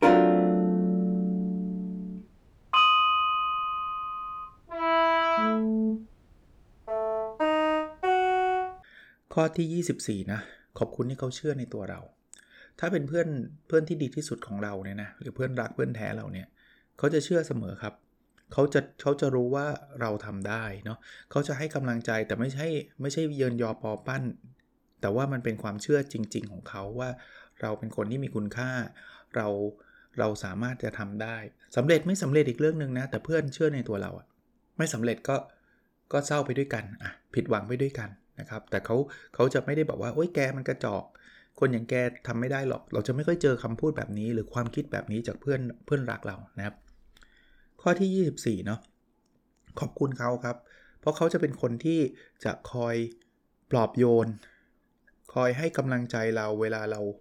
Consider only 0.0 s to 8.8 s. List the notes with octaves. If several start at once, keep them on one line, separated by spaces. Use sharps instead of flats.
F#3 A3 C4 D4 F4 A#4
C6 D#6 D#7 F#7
E4
A3
A3
D#4
F#4